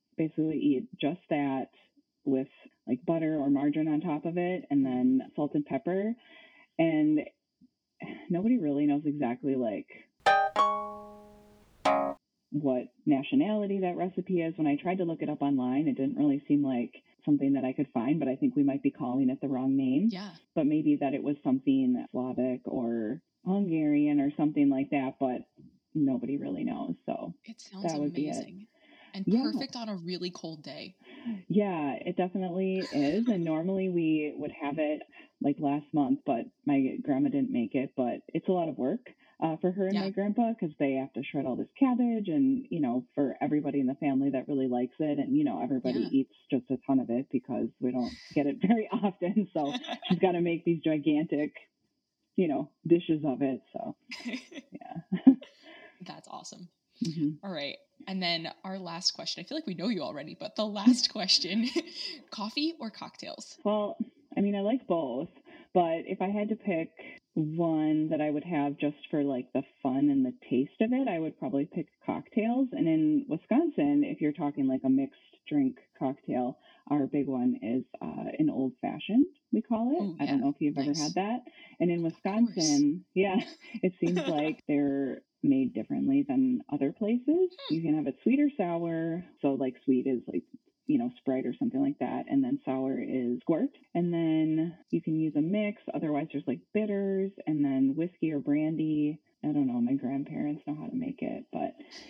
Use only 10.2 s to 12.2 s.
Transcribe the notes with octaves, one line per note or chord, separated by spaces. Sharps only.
G#4 D5 D#5 G5
G#3 C#6
C#3 F#3 G#3